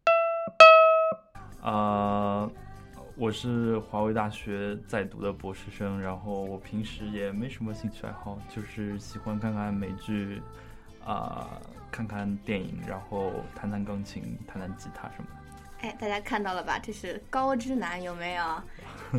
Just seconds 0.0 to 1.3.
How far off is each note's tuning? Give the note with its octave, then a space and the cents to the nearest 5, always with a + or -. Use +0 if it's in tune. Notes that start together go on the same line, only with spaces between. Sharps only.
E5 +20
E5 -40